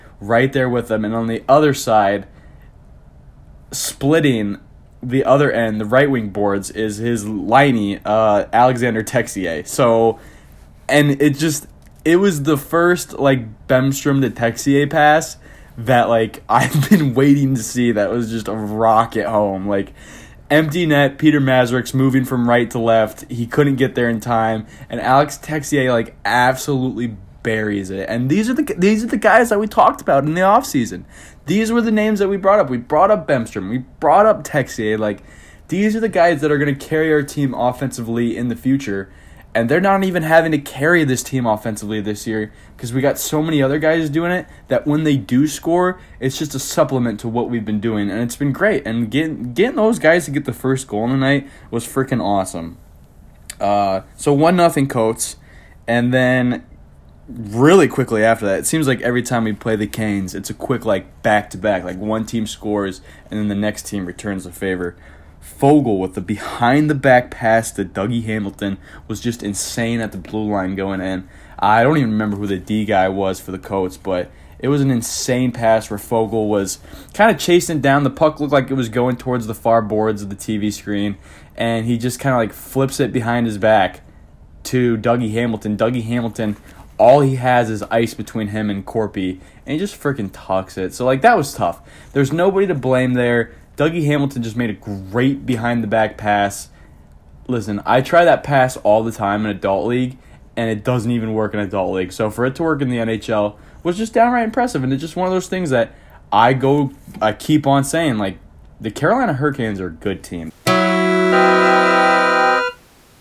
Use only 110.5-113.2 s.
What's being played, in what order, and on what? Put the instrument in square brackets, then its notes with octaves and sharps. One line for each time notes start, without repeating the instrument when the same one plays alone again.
[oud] F#3 [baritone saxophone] E4
[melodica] C4 D#5 G5 [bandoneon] B4 F6